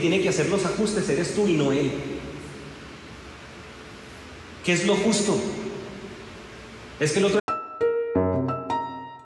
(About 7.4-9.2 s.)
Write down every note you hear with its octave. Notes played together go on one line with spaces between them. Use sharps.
E6
A#4
F#2
C3
E6
A#5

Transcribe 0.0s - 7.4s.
tiene que hacer los ajustes eres tú y no él. ¿Qué es lo justo? Es que el otro